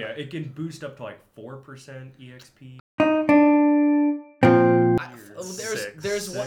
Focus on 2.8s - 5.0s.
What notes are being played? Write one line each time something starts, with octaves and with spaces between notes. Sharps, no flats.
D#4
D4
A#2 F3 C4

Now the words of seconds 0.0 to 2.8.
yeah. it can boost up to like four percent exp.